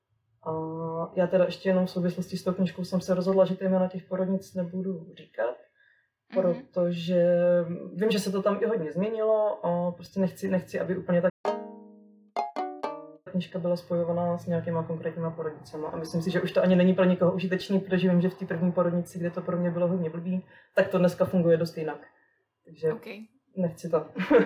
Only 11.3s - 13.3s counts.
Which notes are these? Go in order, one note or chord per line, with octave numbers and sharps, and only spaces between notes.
G#3 A#3 D#4
F5 G#5
D4 F#4
D#3 D4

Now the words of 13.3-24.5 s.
knižka byla spojovaná s nějakýma konkrétníma porodnicemi a myslím si, že už to ani není pro někoho užitečný, protože vím, že v té první porodnici, kde to pro mě bylo hodně blbý, tak to dneska funguje dost jinak. Takže okay. nechci to,